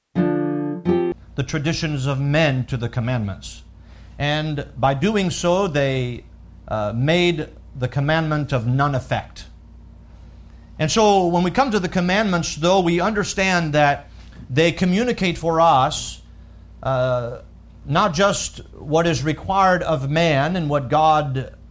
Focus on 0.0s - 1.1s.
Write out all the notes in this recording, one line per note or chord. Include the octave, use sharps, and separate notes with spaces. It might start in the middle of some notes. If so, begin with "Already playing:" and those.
D3 F3 D4
F3 C4 G4